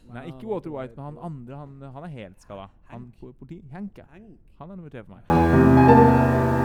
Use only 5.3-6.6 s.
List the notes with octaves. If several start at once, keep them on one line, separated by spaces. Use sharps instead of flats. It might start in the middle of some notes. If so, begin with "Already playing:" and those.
Already playing: E2 G#5
C3
G#5
A#3 A5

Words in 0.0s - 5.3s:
Nei, ikke Walter White, men han andre. Han, han er helt skada. Han Hank. på politi... Hank, ja. Han er nummer tre for meg.